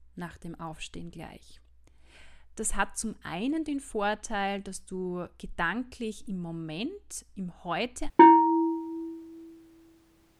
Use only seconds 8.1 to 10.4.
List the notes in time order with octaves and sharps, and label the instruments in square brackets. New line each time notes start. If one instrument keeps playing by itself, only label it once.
[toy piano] E4